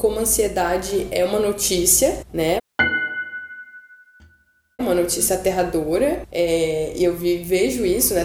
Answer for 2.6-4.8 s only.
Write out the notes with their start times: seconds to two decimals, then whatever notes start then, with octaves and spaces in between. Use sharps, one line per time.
2.79 F#6 C7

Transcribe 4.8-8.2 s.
Uma notícia aterradora. É, e eu vi, vejo isso, né?